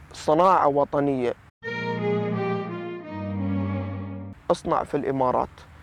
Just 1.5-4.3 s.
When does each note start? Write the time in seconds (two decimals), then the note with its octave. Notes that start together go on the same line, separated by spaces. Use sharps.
1.64 A#2 F3 G#3 A#4
2.00 G#4
2.35 G4
2.70 F4
3.04 G2 G3 A#3 D#4
3.40 C#4